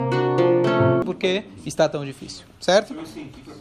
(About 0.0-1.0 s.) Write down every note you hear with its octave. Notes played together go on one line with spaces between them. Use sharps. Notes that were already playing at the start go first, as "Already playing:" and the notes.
Already playing: C3 A#3
D4 F#4
F3
A3 C#4
C3